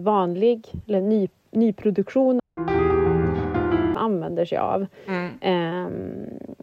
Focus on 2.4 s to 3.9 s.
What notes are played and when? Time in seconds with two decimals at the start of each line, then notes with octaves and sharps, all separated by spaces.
2.57 E3 F4
2.68 G4
2.74 E2 G#4
2.90 E3 G4
3.06 E2
3.22 G#2
3.38 G#2
3.54 G#2 F4
3.71 F3 E4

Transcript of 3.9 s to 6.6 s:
använder sig av. Mm. Um,